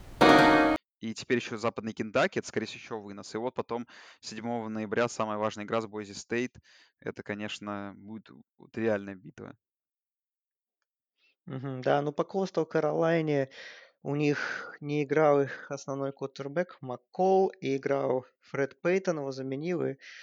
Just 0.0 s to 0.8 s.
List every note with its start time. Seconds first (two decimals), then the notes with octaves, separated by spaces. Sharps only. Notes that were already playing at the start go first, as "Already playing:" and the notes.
0.21 A#3 C#4 D#4 F#4 A#4
0.29 D4
0.38 D#4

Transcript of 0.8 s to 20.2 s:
И теперь еще западный Кентукки, это, скорее всего, еще вынос. И вот потом 7 ноября самая важная игра с Бойзи Стейт. Это, конечно, будет вот реальная битва. Угу, да, ну по Костел Каролайне у них не играл их основной квотербек Маккол, и играл Фред Пейтон, его заменил, и